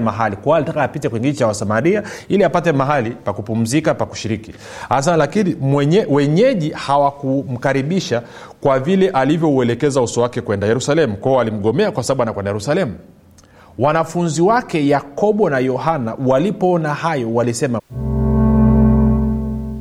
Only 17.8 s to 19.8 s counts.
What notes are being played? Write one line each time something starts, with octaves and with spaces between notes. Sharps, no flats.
C2 A3